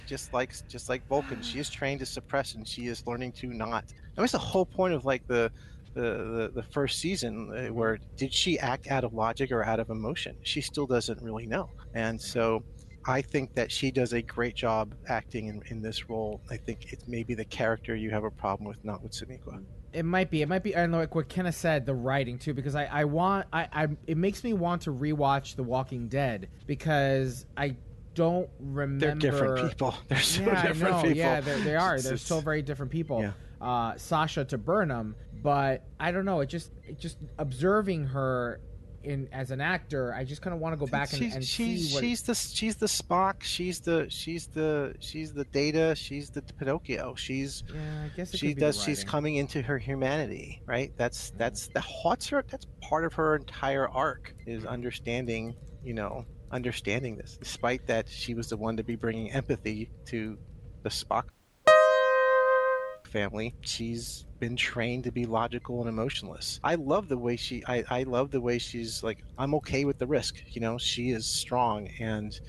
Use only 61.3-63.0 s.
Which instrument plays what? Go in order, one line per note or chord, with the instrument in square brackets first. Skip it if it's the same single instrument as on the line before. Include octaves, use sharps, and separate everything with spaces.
[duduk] C5 [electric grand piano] D#5